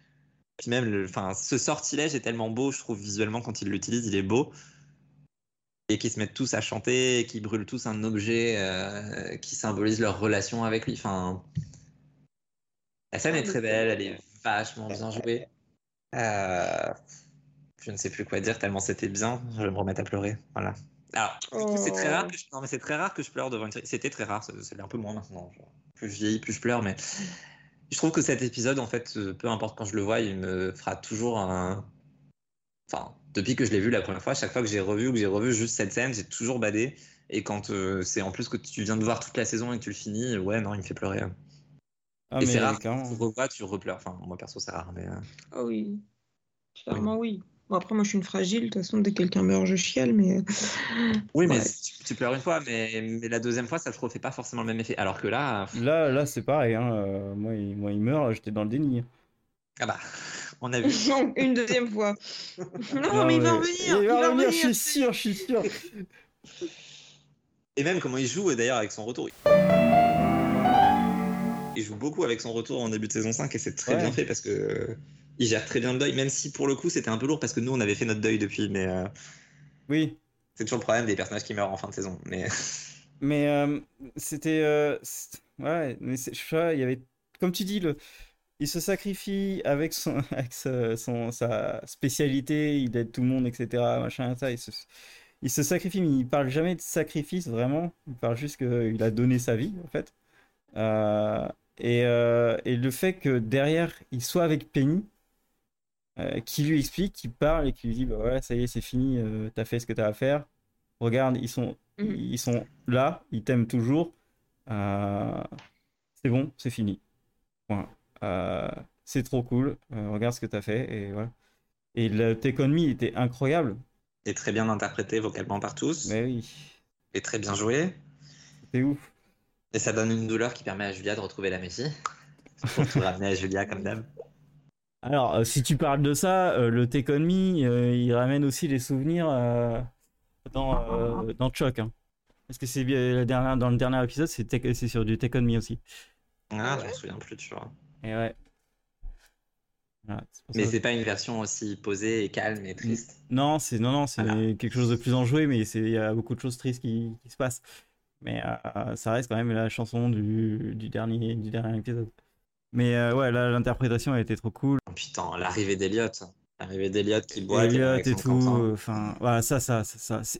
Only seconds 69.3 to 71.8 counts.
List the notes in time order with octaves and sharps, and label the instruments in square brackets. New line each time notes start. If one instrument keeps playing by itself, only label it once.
[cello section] F#2 D#3 F#3 A#3 [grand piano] D5
[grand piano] E5
F5
[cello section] E2 C3 E3 G#3
[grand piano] F#5
G5
[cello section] D3 F#3 A#3 [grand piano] G#5